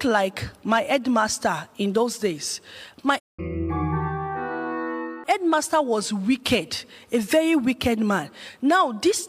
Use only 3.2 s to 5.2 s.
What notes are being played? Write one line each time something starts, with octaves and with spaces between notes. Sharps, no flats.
E2 E3 F#3
D#3 F#4 G#5 C#6 D6
G4 A5
B3 E4 F#4